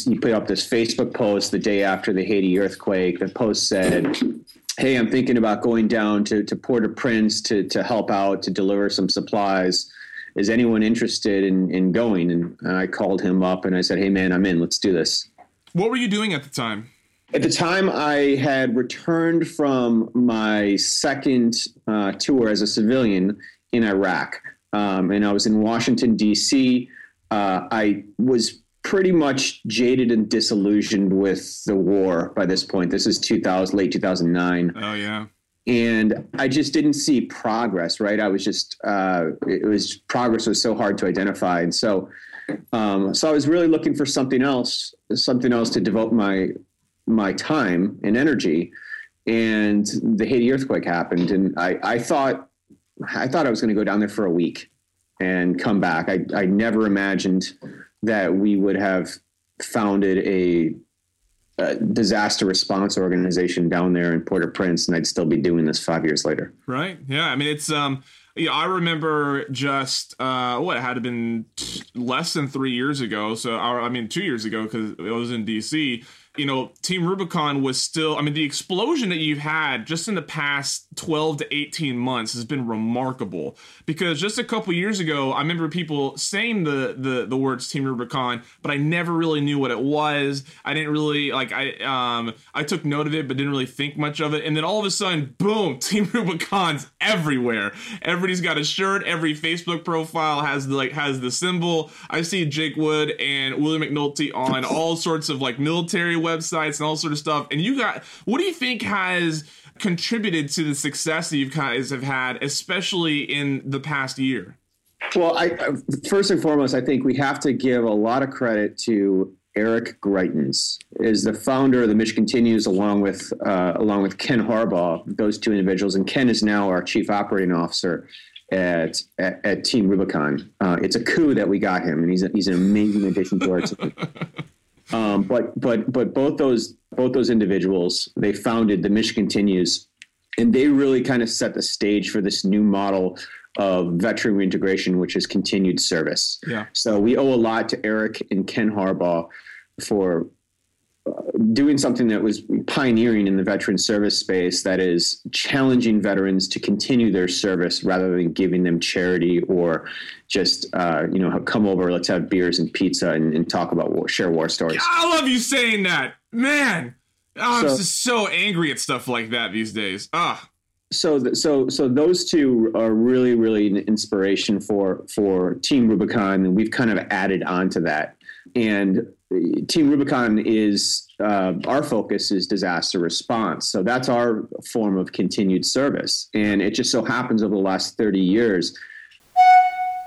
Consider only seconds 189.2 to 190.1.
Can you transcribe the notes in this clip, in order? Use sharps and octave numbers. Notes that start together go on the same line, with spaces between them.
F#5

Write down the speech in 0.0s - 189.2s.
he put up this Facebook post the day after the Haiti earthquake. The post said. Hey, I'm thinking about going down to, to Port-au-Prince to, to help out, to deliver some supplies. Is anyone interested in, in going? And, and I called him up and I said, Hey, man, I'm in. Let's do this. What were you doing at the time? At the time, I had returned from my second uh, tour as a civilian in Iraq, um, and I was in Washington D.C. Uh, I was pretty much jaded and disillusioned with the war by this point. This is 2000, late 2009. Oh yeah. And I just didn't see progress. Right, I was just uh, it was progress was so hard to identify, and so um, so I was really looking for something else, something else to devote my my time and energy. And the Haiti earthquake happened, and I, I thought I thought I was going to go down there for a week and come back. I, I never imagined that we would have founded a, a, disaster response organization down there in Port-au-Prince, and I'd still be doing this five years later. Right? Yeah. I mean, it's um. Yeah, I remember just uh, what had been less than three years ago. So, I mean, two years ago because it was in DC you know, Team Rubicon was still, I mean, the explosion that you've had just in the past 12 to 18 months has been remarkable. Because just a couple years ago, I remember people saying the, the, the words Team Rubicon, but I never really knew what it was. I didn't really, like, I, um, I took note of it, but didn't really think much of it. And then all of a sudden, boom, Team Rubicon's everywhere. Everybody's got a shirt. Every Facebook profile has the, like, has the symbol. I see Jake Wood and William McNulty on all sorts of, like, military websites and all sort of stuff. And you got what do you think has contributed to the success that you guys have had, especially in the past year? Well, I, first and foremost, I think we have to give a lot of credit to Eric Greitens is the founder of the Mission Continues, along with uh, along with Ken Harbaugh. Those two individuals, and Ken is now our chief operating officer at at, at Team Rubicon. Uh, it's a coup that we got him, and he's a, he's an amazing addition to our team. Um, but but but both those both those individuals they founded the Mission Continues, and they really kind of set the stage for this new model of veteran reintegration, which is continued service. Yeah. So we owe a lot to Eric and Ken Harbaugh for doing something that was pioneering in the veteran service space that is challenging veterans to continue their service rather than giving them charity or just uh, you know come over let's have beers and pizza and, and talk about war, share war stories I love you saying that, man. Oh, I'm So- just so angry at stuff like that these days. Ah, so th- so so those two are really really an inspiration for for Team Rubicon, and we've kind of added on to that. And Team Rubicon is uh, our focus is disaster response, so that's our form of continued service. And it just so happens over the last thirty years,